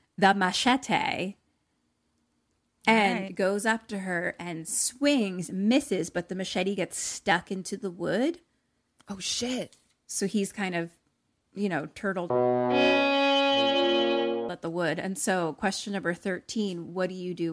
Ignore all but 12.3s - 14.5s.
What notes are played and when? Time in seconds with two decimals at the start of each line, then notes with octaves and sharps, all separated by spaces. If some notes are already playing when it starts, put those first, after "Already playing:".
Already playing: B2
12.71 C#4
13.53 A#2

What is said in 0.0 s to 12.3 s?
the machete, and Right. goes up to her and swings, misses, but the machete gets stuck into the wood. Oh shit. So he's kind of, you know, turtled